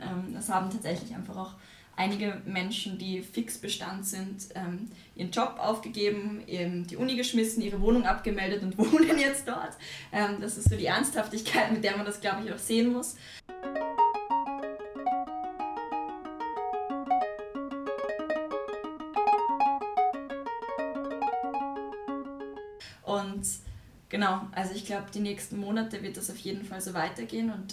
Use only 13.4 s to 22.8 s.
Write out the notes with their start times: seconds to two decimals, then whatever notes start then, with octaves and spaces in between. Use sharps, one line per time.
13.49 F#4
13.63 C#4 C#5
13.75 D#5
13.81 A#4
13.98 G#4 A#5
14.14 G#4 G#5
14.30 C#4 A#5
14.46 C#4 G#5
14.58 C#5
14.62 G#4 D#5
14.79 G#4
14.84 D#5
14.95 C#4 D#5
15.06 F#5
15.11 C#4
15.27 D#4 F#5
15.44 F#4
15.59 D#4 G#5
15.77 A#4
15.91 D#4 G#5
16.09 F#4
16.25 D#4
16.40 A#4
16.56 G#4 F#5
16.73 G#4
16.90 C#4
17.06 C#4 F#5
17.21 G#4 D#5
17.39 G#4
17.55 C#4
17.71 C#4
17.86 G#4 C#5
17.98 C#5
18.03 G#4
18.09 D#5
18.19 D#4
18.30 D#5
18.36 D#4
18.51 G#4 C#5
18.68 G#4 D#5
18.84 D#4
19.00 D#4
19.16 G#4 G#5
19.27 G#5
19.32 G#4
19.38 A#5
19.49 C#4
19.60 G#5
19.65 C#4
19.81 G#4 G#5
19.97 G#4 F#5
20.13 C#4 D#5
20.30 C#4 C#5
20.46 A#4
20.62 A#4
20.69 C#5
20.78 C#4 D#5
20.95 C#4
21.04 C#5
21.10 A#4 D#5
21.22 G#5
21.27 A#4
21.32 F#5
21.43 C#4
21.54 G#5
21.60 C#4
21.76 G#4
21.92 G#4
22.08 C#4
22.25 C#4
22.40 G#4
22.56 G#4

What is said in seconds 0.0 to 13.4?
Ähm, das haben tatsächlich einfach auch einige Menschen, die fix Bestand sind, ähm, ihren Job aufgegeben, die Uni geschmissen, ihre Wohnung abgemeldet und wohnen jetzt dort. das ist so die Ernsthaftigkeit, mit der man das, glaube ich, auch sehen muss.